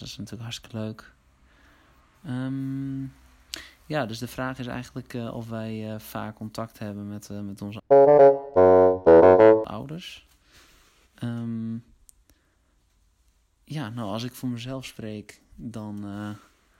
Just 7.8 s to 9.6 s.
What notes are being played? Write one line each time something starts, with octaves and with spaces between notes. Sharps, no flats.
C#3
D3
C#3
F#2
E2
F#2
A2